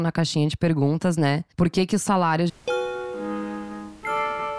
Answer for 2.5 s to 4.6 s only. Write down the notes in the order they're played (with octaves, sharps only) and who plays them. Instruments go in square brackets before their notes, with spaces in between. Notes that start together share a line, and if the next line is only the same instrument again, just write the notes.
[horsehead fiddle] F#4 [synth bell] B4 G#5 F6
[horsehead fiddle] G#3 D#4
[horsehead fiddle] A4 D5 [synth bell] F6 C7